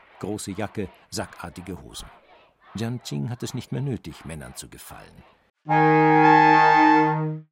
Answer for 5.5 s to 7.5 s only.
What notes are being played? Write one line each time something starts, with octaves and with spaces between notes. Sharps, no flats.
D#3 G#5
A5